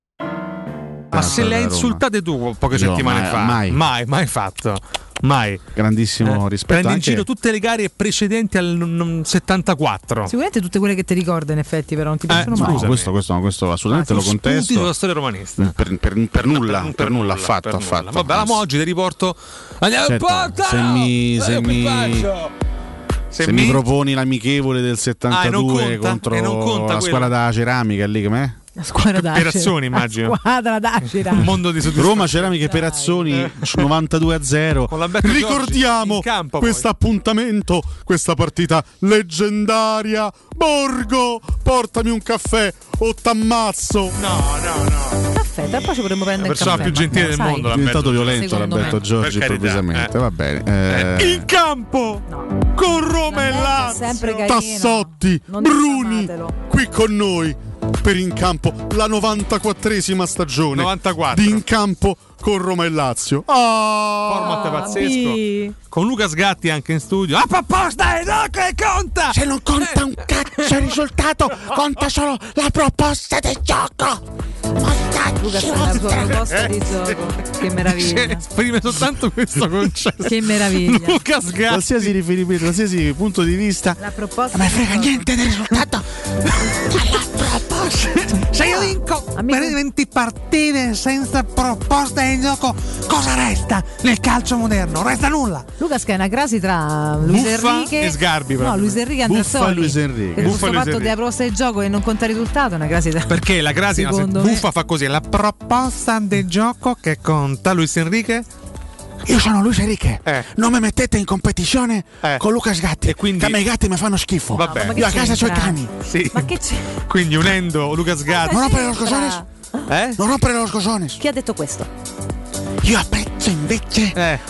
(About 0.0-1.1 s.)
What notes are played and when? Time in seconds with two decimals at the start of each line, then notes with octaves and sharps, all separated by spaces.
0.20 E2 D#3 F#3 D4 E5 C6 F6
0.67 D2 A#3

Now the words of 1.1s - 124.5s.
Ma se le hai insultate tu poche Io settimane mai- fa, mai. mai, mai fatto. Mai. Grandissimo Eh, rispetto Prendi in giro tutte le gare precedenti al mm, 74. Sicuramente tutte quelle che ti ricordo in effetti, però non ti Eh, piacciono mai. No, questo, questo, no, questo assolutamente Ah, lo contesto. sulla storia romanista. Per, per- per nulla, per, nulla, per affatto, nulla. affatto. Vabbè, la mo oggi ti riporto. Andiamo Certo, porta! se mi- se Eh, mi- Pipaccio! Se, mi proponi l'amichevole del Ah, 72 e non conta? contro la quello? squadra della ceramica lì com'è? La squadra d'Acera. Perazzoni, immagino. La squadra d'Acera. Un mondo di soddisfazione. Roma Ceramiche Perazzoni 92 a 0. Con la Becco Giorgi Ricordiamo questo appuntamento, questa partita leggendaria. Borgo, portami un caffè o t'ammazzo. No, no, no. Caffè, tra poi ci potremmo La prendere il persona caffè. più gentile del sai. mondo. È diventato violento l'Alberto me. Giorgi improvvisamente. eh. Va bene. Eh, In campo con Roma e Lazio. Tassotti, Bruni, qui con noi. Per in campo la 94esima stagione 94. di in campo con Roma e Lazio. Ah, Format pazzesco. Con Luca Sgatti anche in studio. Ah, proposta è no che conta! Se non conta un cazzo il risultato, conta solo la proposta del gioco. Luca sta sua proposta di gioco. Che meraviglia. Esprime soltanto questo concetto. Che meraviglia. Luca Sgatti. Qualsiasi riferimento, qualsiasi punto di vista. La proposta. Ma frega niente del risultato. Se io vinco per 20 partite senza proposta di gioco, cosa resta nel calcio moderno? Resta nulla. Lucas che è una crasi tra Luis Buffa Enrique e Sgarbi, No. Luis Enrique e Buffa Andrea e Luis Enrique. Buffa questo e Luis fatto della proposta di gioco e non conta risultato è una crasi tra Perché la Crasi Secondo me- buffa fa così: la proposta del gioco che conta Luis Enrique. Io sono Luis Enrique. Eh. Non mi mettete in competizione con Lucas Gatti. Che a me i gatti mi fanno schifo. Vabbè. Ma che Io a casa ho i cani. Sì. Ma che c'è? Quindi unendo Luca Sgatti. Non rompere lo scosones. Eh? Non rompere lo scosones. Chi ha detto questo? Io apprezzo invece Eh.